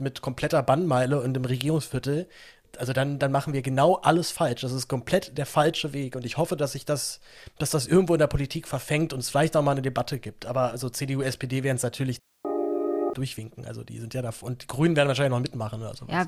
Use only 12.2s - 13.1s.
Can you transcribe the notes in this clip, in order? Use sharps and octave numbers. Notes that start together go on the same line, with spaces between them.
D4 F4 G4 G#4 D#5